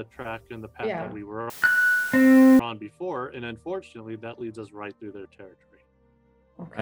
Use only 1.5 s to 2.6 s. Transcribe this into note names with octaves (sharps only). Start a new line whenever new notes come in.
F#6
C4